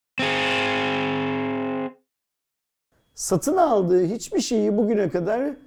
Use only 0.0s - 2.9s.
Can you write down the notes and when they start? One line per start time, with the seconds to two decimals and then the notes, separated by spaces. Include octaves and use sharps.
0.19 C4 G#4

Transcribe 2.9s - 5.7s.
satın aldığı hiçbir şeyi bugüne kadar